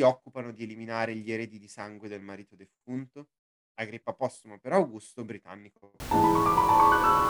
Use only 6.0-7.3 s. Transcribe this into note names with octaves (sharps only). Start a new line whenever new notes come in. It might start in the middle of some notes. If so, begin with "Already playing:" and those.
G#2 E3 G#3 A5
B5
C#6
D6
B5
A5
C#6
F#6
E6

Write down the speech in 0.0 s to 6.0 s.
occupano di eliminare gli eredi di sangue del marito defunto? Agrippa postumo per Augusto, britannico